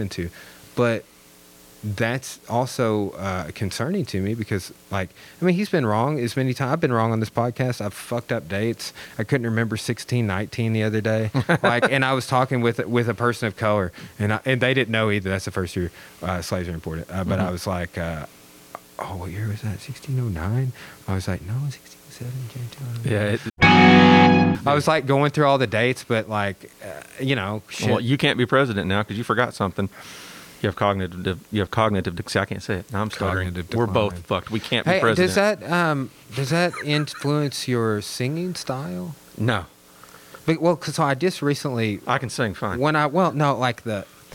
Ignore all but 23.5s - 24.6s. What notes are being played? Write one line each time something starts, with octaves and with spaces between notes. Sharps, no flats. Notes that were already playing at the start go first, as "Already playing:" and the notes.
G2 E3 F#3 B3 F#4 G#4 G#5